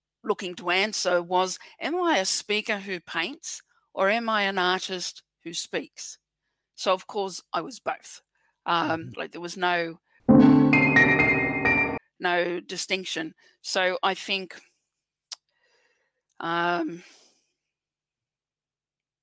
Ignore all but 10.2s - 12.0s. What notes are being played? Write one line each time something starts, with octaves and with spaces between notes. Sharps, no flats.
D3 A3 C4
C7 D#7
A#6 D7
C7 D#7
A#6 D7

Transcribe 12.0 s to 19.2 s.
no distinction. So I think um,